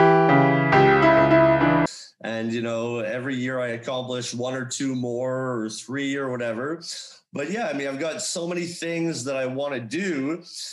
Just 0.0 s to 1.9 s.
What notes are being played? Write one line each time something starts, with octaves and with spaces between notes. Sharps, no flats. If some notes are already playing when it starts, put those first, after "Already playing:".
Already playing: E3 G4
C#3
C#2 G4
E4
C#2
E4
E3 D4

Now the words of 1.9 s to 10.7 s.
And, you know, every year I accomplish one or two more or three or whatever. But yeah, I mean, I've got so many things that I want to do.